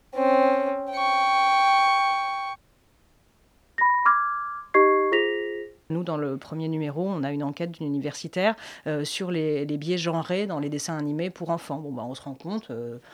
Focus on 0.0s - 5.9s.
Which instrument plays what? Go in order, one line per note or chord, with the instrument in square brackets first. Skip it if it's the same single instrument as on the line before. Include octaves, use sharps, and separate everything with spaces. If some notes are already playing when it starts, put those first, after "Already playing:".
[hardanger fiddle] C4 C#4
G5 C#6
[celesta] B5 A#6
C6 D6 F6 G#6
D#4 G4 D#5 C#6 G#6 C7
F4 G#4 C5 A#6 B6 F7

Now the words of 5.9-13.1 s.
Nous, dans le premier numéro, on a une enquête d'une universitaire euh, sur les, biais genrés dans les dessins animés pour enfants. Bon, bah, on se rend compte, euh,